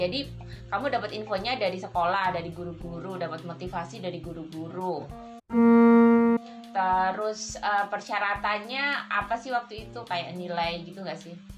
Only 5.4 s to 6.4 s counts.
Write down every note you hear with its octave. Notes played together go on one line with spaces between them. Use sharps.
A#3